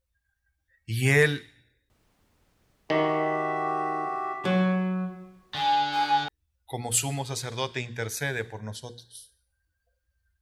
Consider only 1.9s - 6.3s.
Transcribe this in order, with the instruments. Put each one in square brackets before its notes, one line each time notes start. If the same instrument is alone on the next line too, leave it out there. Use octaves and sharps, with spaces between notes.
[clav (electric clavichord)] D#3 [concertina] F#4 G4 E5
[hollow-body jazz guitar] F#3
[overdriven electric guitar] D3 [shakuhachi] G#5
[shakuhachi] G#5